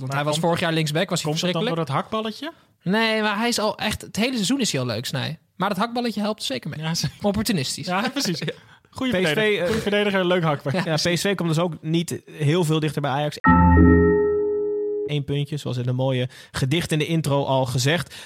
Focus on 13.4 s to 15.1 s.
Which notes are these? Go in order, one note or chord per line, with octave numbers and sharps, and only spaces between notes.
E2 F3 C4 A5 E6 A#6
D#4 G#4